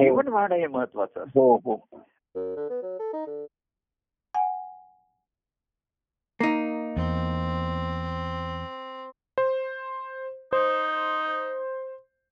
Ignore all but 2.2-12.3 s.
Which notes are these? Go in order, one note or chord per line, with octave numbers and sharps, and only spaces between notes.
F#2
D3
B3
F#3
A4
D#4
D3
F#5 G#5
A#3 D#4
E2 C4
C5
D#4 C5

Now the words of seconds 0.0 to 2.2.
जीवन वाहणं हे महत्वाचं. हो हो